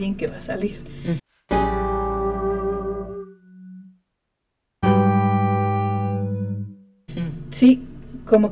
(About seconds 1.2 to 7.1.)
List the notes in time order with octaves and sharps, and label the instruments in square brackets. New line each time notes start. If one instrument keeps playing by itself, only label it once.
[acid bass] A1 [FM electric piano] F#3 [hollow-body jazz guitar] G3 C#4 G#4 [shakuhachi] G4
[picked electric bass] G#2 [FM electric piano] F#3 G3 B4 [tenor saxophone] G4